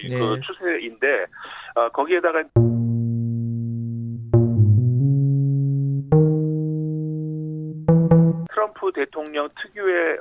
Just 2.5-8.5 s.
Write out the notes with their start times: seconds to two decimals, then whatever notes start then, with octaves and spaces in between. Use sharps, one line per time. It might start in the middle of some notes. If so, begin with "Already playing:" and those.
2.56 A#2
4.34 A#2
4.57 G#2
4.78 B2
5.00 C#3
6.12 D#3
7.88 E3
8.11 E3